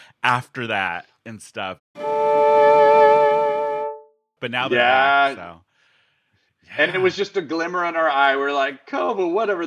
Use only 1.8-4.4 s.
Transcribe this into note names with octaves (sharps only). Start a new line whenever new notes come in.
A4 D5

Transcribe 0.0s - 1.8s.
after that and stuff.